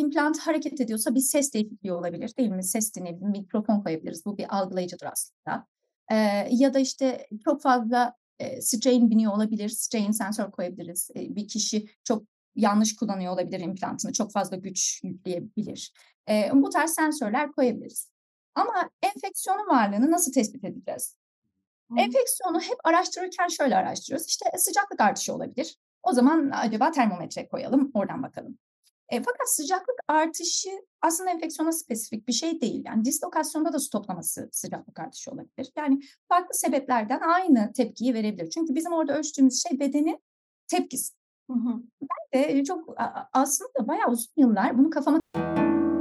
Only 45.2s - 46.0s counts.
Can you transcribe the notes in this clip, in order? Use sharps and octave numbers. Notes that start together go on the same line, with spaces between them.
E2 G#3 B3
A3 B3 C#4 D4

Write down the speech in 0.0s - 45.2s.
implant hareket ediyorsa bir ses değişikliği olabilir değil mi? Ses dinleyebiliriz, mikrofon koyabiliriz. Bu bir algılayıcıdır aslında. E, ya da işte çok fazla e, strain biniyor olabilir. Strain sensör koyabiliriz. E, bir kişi çok yanlış kullanıyor olabilir implantını. Çok fazla güç yükleyebilir. E, bu tarz sensörler koyabiliriz. Ama enfeksiyonun varlığını nasıl tespit edeceğiz? Hmm. Enfeksiyonu hep araştırırken şöyle araştırıyoruz. İşte sıcaklık artışı olabilir. O zaman acaba termometre koyalım, oradan bakalım. E, fakat sıcaklık artışı aslında enfeksiyona spesifik bir şey değil. Yani dislokasyonda da su toplaması sıcaklık artışı olabilir. Yani farklı sebeplerden aynı tepkiyi verebilir. Çünkü bizim orada ölçtüğümüz şey bedenin tepkisi. Ben de çok aslında bayağı uzun yıllar bunu kafama